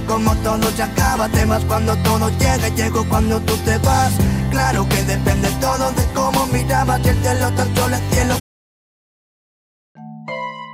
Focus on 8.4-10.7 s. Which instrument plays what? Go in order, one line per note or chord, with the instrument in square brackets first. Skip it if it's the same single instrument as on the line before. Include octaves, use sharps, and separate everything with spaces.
[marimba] D#3 A3 F#5
[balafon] C5 D5 E5 [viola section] B5 [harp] C6